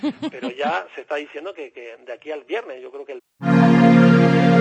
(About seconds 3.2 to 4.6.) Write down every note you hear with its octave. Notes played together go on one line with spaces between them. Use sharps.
C#3 F3 A#3 F4